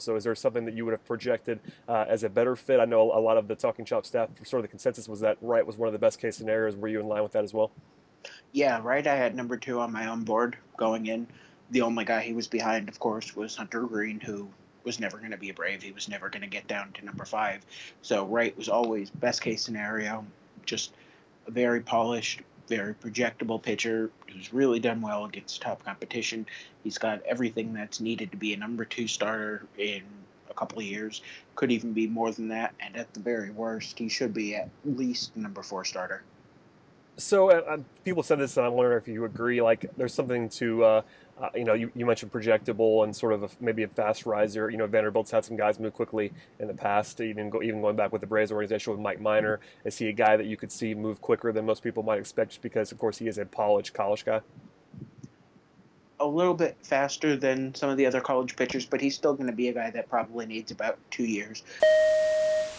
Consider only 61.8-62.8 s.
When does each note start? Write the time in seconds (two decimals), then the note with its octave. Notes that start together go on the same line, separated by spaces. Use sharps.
61.83 D#5